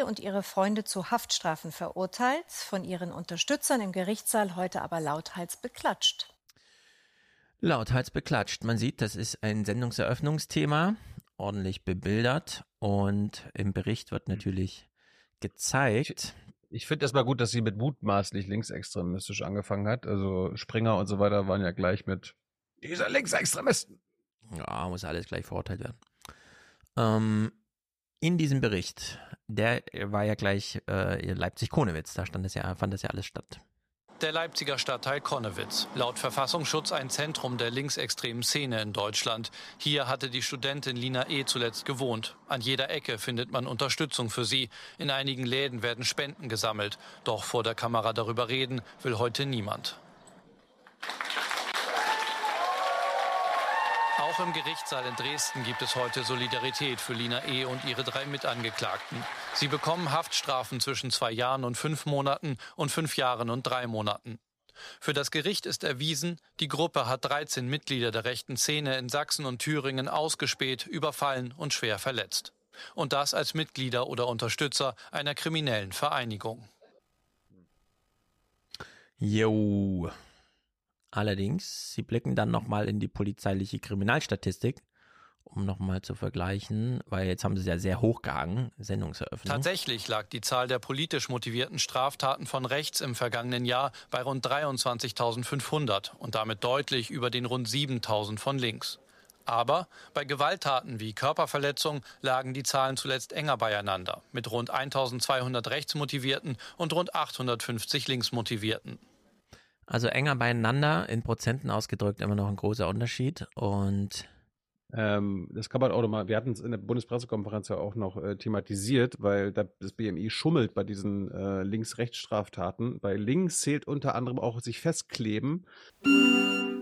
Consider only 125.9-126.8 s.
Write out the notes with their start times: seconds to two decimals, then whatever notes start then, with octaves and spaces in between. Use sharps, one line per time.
126.06 G3 B3 C#4 F6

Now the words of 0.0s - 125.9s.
und ihre Freunde zu Haftstrafen verurteilt, von ihren Unterstützern im Gerichtssaal heute aber lauthals beklatscht. Lauthals beklatscht. Man sieht, das ist ein Sendungseröffnungsthema, ordentlich bebildert und im Bericht wird natürlich gezeigt. Ich finde erstmal gut, dass sie mit mutmaßlich linksextremistisch angefangen hat. Also Springer und so weiter waren ja gleich mit dieser Linksextremisten. Ja, muss alles gleich verurteilt werden. Ähm, in diesem Bericht, der war ja gleich äh, Leipzig-Konewitz, da stand das ja, fand das ja alles statt. Der Leipziger Stadtteil Konnewitz. Laut Verfassungsschutz ein Zentrum der linksextremen Szene in Deutschland. Hier hatte die Studentin Lina E. zuletzt gewohnt. An jeder Ecke findet man Unterstützung für sie. In einigen Läden werden Spenden gesammelt. Doch vor der Kamera darüber reden will heute niemand. Auch im Gerichtssaal in Dresden gibt es heute Solidarität für Lina E. und ihre drei Mitangeklagten. Sie bekommen Haftstrafen zwischen zwei Jahren und fünf Monaten und fünf Jahren und drei Monaten. Für das Gericht ist erwiesen, die Gruppe hat 13 Mitglieder der rechten Szene in Sachsen und Thüringen ausgespäht, überfallen und schwer verletzt. Und das als Mitglieder oder Unterstützer einer kriminellen Vereinigung. Jo. Allerdings, sie blicken dann nochmal in die polizeiliche Kriminalstatistik, um nochmal zu vergleichen, weil jetzt haben sie ja sehr hochgehangen, Sendungseröffnung. Tatsächlich lag die Zahl der politisch motivierten Straftaten von rechts im vergangenen Jahr bei rund 23.500 und damit deutlich über den rund 7.000 von links. Aber bei Gewalttaten wie Körperverletzung lagen die Zahlen zuletzt enger beieinander, mit rund 1200 rechtsmotivierten und rund 850 linksmotivierten. Also enger beieinander, in Prozenten ausgedrückt immer noch ein großer Unterschied und Ähm, das kann man auch nochmal, wir hatten es in der Bundespressekonferenz ja auch noch äh, thematisiert, weil da, das BMI schummelt bei diesen äh, Links-Rechts-Straftaten. Bei links zählt unter anderem auch sich festkleben